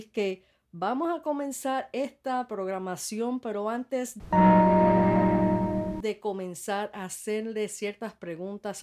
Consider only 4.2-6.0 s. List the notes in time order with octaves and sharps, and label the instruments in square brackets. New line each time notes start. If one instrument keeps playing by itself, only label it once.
[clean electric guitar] F#2 F#3 [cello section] A#2 G3 [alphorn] D#4 [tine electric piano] D#5 A#5